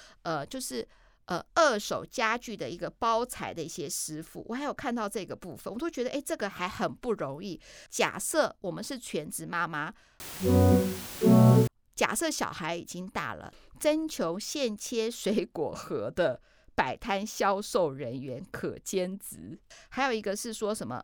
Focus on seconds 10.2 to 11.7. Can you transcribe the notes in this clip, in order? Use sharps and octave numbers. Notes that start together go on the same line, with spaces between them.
F#2 F#3 B3
B2 F#3 A3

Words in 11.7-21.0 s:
假设小孩已经大了，征求现切水果盒的。摆摊销售人员可兼职，还有一个是说什么？